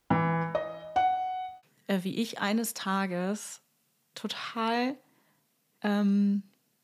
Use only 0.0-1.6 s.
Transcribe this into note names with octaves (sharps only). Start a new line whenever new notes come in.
E3
D#5
F#5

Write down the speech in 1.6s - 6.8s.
äh, wie ich eines Tages total ähm,